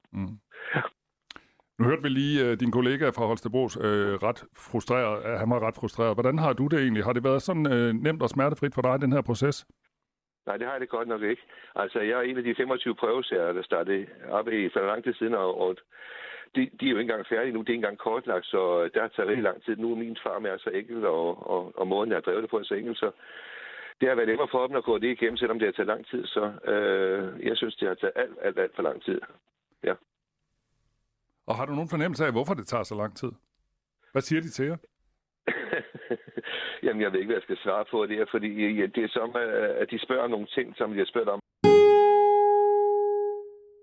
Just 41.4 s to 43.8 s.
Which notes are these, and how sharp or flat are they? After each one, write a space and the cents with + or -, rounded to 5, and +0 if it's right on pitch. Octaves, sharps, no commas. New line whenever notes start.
G#4 -15